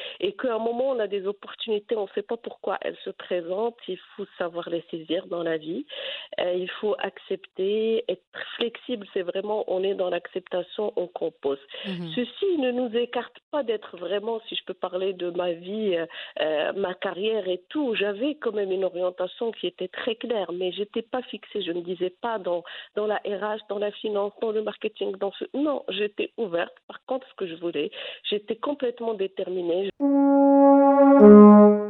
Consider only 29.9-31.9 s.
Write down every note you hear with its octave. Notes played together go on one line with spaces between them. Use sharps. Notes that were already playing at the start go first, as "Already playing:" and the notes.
C#4
G#3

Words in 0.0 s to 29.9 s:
et qu'à un moment, on a des opportunités, on ne sait pas pourquoi elles se présentent. Il faut savoir les saisir dans la vie. Euh, il faut accepter, être flexible. C'est vraiment, on est dans l'acceptation, on compose. Mhm. Ceci ne nous écarte pas d'être vraiment, si je peux parler de ma vie, euh, euh, ma carrière et tout. J'avais quand même une orientation qui était très claire, mais j'étais pas fixée. Je ne disais pas dans dans la RH, dans la finance, dans le marketing, dans ce. Non, j'étais ouverte. Par contre, ce que je voulais, j'étais complètement déterminée.